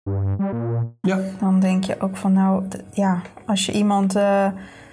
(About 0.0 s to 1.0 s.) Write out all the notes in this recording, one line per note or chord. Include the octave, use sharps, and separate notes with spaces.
G2
G3
A#2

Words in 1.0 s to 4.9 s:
Ja. Dan denk je ook van nou, ja, als je iemand... eh,